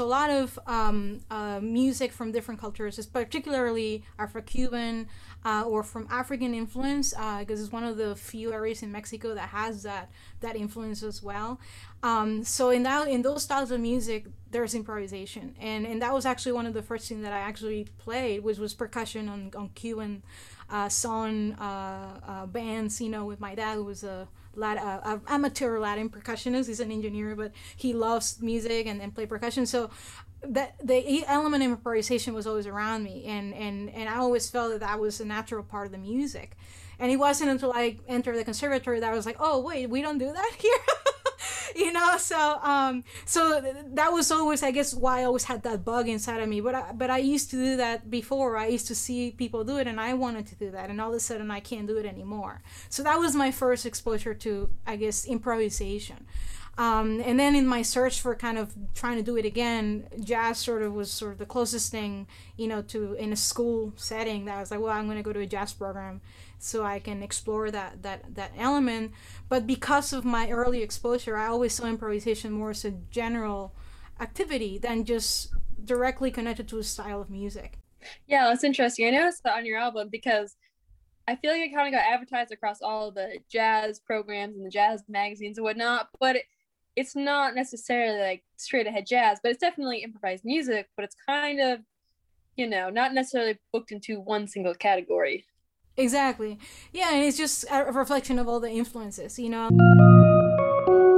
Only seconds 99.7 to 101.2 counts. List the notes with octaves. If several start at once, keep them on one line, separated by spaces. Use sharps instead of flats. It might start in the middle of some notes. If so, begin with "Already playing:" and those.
Already playing: A#2 F3
F5
D#5
C#5
F#4